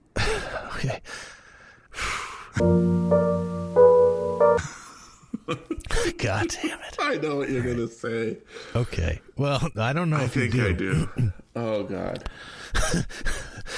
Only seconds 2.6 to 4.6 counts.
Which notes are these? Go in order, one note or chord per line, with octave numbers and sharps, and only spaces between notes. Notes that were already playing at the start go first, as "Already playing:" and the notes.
Already playing: F#2 F3 A#3 A#4 D5
A#4 D5
G#4 B4
A#4 D5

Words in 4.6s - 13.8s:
God damn it. I know what you're gonna say. Okay. Well, I don't know I if you think do. I do. Oh God.